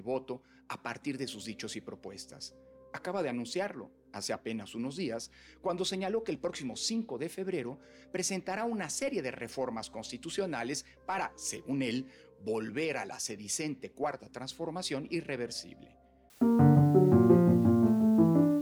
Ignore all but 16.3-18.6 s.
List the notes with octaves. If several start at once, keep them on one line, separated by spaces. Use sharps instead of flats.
A#3
D3
D3
F#3
A#2
F3
A#2
A#2
A3
A3
E3
D4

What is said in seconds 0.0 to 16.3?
voto a partir de sus dichos y propuestas. Acaba de anunciarlo hace apenas unos días, cuando señaló que el próximo 5 de febrero presentará una serie de reformas constitucionales para, según él, volver a la sedicente cuarta transformación irreversible.